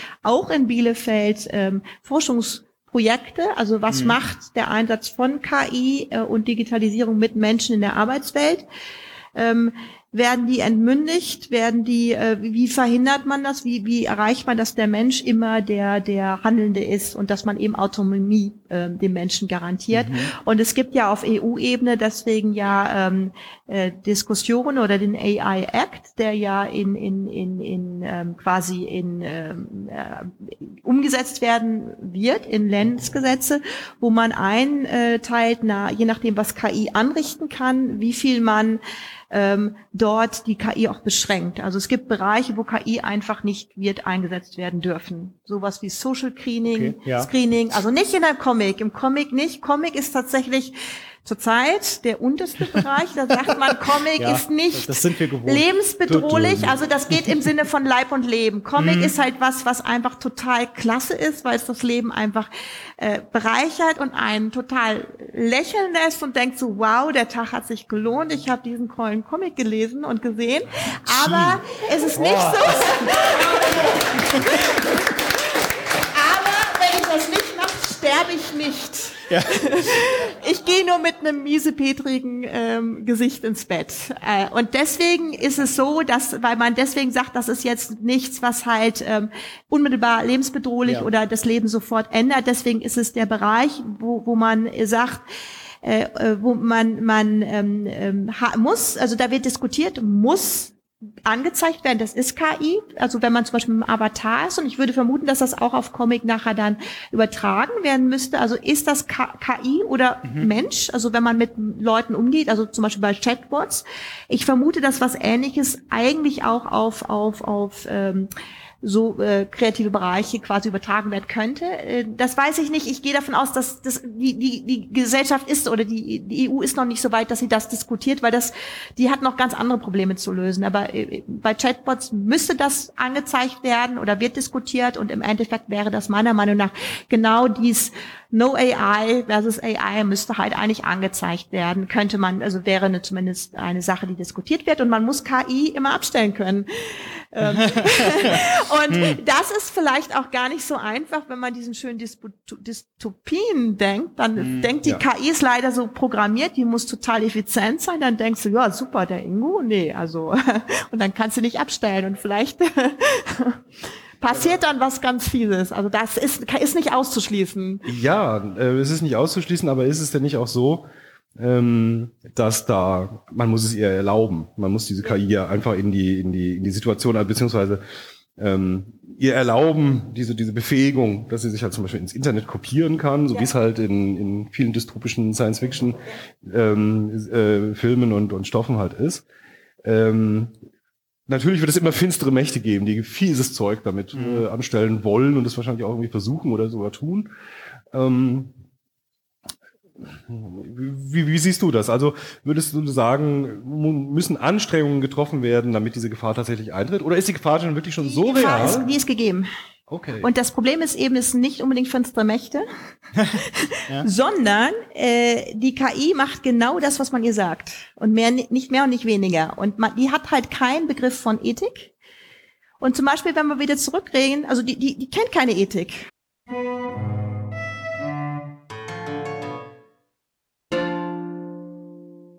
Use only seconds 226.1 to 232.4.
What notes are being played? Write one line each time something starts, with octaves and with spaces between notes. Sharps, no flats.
B3 B4
G#2 B2
E5
D3
A2
F3
D3
C#5
B2
F3 D4 F4 D5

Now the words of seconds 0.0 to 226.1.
auch in Bielefeld ähm, Forschungsprojekte. Also was macht der Einsatz von KI äh, und Digitalisierung mit Menschen in der Arbeitswelt? Ähm, werden die entmündigt? Werden die, äh, wie verhindert man das? Wie, wie erreicht man, dass der Mensch immer der, der Handelnde ist und dass man eben Autonomie äh, dem Menschen garantiert? Und es gibt ja auf EU-Ebene deswegen ja ähm, äh, Diskussionen oder den AI Act, der ja in, in, in, in ähm, quasi in ähm, äh, umgesetzt werden wird in Ländsgesetze, wo man einteilt, na, je nachdem, was KI anrichten kann, wie viel man ähm, dort die KI auch beschränkt. Also es gibt Bereiche, wo KI einfach nicht wird eingesetzt werden dürfen. Sowas wie Social Screening, Okay, ja. Screening, also nicht in der Comic, im Comic nicht. Comic ist tatsächlich zurzeit der unterste Bereich. Da sagt man, Comic Ja, ist nicht lebensbedrohlich. Also das geht im Sinne von Leib und Leben. Comic Mhm. ist halt was, was einfach total klasse ist, weil es das Leben einfach äh, bereichert und einen total lächeln lässt und denkt so, wow, der Tag hat sich gelohnt. Ich habe diesen tollen Comic gelesen und gesehen. Aber es ist nicht so. Aber wenn ich das nicht mache, sterbe ich nicht. Ja. Ich gehe nur mit einem miesepetrigen ähm, Gesicht ins Bett. Äh, und deswegen ist es so, dass, weil man deswegen sagt, das ist jetzt nichts, was halt ähm, unmittelbar lebensbedrohlich ja. oder das Leben sofort ändert. Deswegen ist es der Bereich, wo, wo man sagt, äh, äh wo man man ähm, ähm, muss, also da wird diskutiert, muss angezeigt werden, das ist KI. Also wenn man zum Beispiel im Avatar ist und ich würde vermuten, dass das auch auf Comic nachher dann übertragen werden müsste. Also ist das KI oder mhm. Mensch? Also wenn man mit Leuten umgeht, also zum Beispiel bei Chatbots. Ich vermute, dass was Ähnliches eigentlich auch auf auf auf ähm, so äh, kreative Bereiche quasi übertragen werden könnte. Äh, das weiß ich nicht. Ich gehe davon aus, dass das, die, die, die Gesellschaft ist oder die, die EU ist noch nicht so weit, dass sie das diskutiert, weil das, die hat noch ganz andere Probleme zu lösen. Aber äh, bei Chatbots müsste das angezeigt werden oder wird diskutiert und im Endeffekt wäre das meiner Meinung nach genau dies No AI versus AI müsste halt eigentlich angezeigt werden. Könnte man, also wäre eine, zumindest eine Sache, die diskutiert wird und man muss KI immer abstellen können. Ähm, und hm. das ist vielleicht auch gar nicht so einfach, wenn man diesen schönen Dystopien denkt. Dann hm, denkt die ja. KI ist leider so programmiert, die muss total effizient sein. Dann denkst du, ja, super, der Ingo, nee, also, und dann kannst du nicht abstellen und vielleicht passiert dann was ganz Fieses. Also das ist, ist nicht auszuschließen. Ja, äh, es ist nicht auszuschließen, aber ist es denn nicht auch so, ähm, dass da, man muss es ihr erlauben. Man muss diese KI ja einfach in die, in die, in die Situation, beziehungsweise ähm, ihr erlauben, diese, diese Befähigung, dass sie sich halt zum Beispiel ins Internet kopieren kann, so ja. wie es halt in, in vielen dystopischen Science-Fiction ähm, äh, Filmen und, und Stoffen halt ist. Ähm, natürlich wird es immer finstere Mächte geben, die fieses Zeug damit mhm. äh, anstellen wollen und es wahrscheinlich auch irgendwie versuchen oder sogar tun. Ähm, wie, wie siehst du das? Also würdest du sagen, müssen Anstrengungen getroffen werden, damit diese Gefahr tatsächlich eintritt? Oder ist die Gefahr schon wirklich schon die so Gefahr real? Ist, die ist gegeben. Okay. Und das Problem ist eben, es sind nicht unbedingt finstere Mächte, ja. sondern äh, die KI macht genau das, was man ihr sagt. Und mehr, nicht mehr und nicht weniger. Und man, die hat halt keinen Begriff von Ethik. Und zum Beispiel, wenn wir wieder zurückreden, also die, die, die kennt keine Ethik.